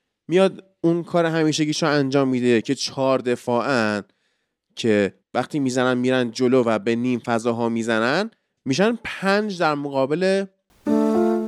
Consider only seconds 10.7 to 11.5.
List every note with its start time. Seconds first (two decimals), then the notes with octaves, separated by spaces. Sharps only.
10.86 A3 D4
11.15 F4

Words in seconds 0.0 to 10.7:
میاد اون کار همیشگیشو انجام میده که چهار دفاعن که وقتی می‌زنن میرن جلو و به نیم فضاها می‌زنن میشن پنج در مقابل